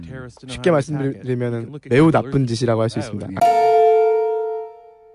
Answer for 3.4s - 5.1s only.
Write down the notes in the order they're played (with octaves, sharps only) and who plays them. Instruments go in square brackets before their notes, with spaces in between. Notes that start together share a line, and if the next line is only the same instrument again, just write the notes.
[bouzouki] A4 A#4 [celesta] F5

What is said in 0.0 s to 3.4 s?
쉽게 말씀드리면 매우 나쁜 짓이라고 할수 Oh, 있습니다.